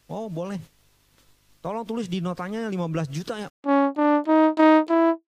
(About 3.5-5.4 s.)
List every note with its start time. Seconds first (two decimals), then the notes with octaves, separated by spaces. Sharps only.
3.66 C#4
3.97 D4
4.27 D#4
4.58 D#4
4.89 E4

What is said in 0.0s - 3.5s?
Oh boleh. Tolong tulis di notanya 15 juta ya.